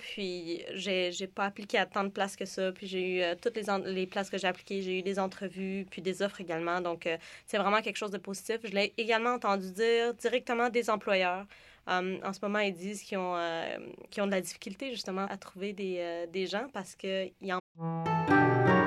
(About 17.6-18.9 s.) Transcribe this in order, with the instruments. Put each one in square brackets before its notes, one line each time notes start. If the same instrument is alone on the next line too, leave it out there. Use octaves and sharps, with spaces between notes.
[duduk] E3
[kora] A4
[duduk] B2 [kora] D3 G4
[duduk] F#3 [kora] E4 A#4 C#5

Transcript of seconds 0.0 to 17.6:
Puis j'ai j'ai pas appliqué à tant de places que ça. Puis j'ai eu euh, toutes les, les places que j'ai appliquées. J'ai eu des entrevues, puis des offres également. Donc euh, c'est vraiment quelque chose de positif. Je l'ai également entendu dire directement des employeurs. Euh, en ce moment, ils disent qu'ils ont, euh, qu'ils ont de la difficulté justement à trouver des, euh, des gens parce qu'il en